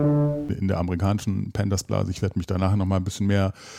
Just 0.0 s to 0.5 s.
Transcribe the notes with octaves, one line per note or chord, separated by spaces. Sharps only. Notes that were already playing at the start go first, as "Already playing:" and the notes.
Already playing: D3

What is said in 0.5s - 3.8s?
in der amerikanischen Pandas-Blase. Ich werde mich danach nochmal ein bisschen mehr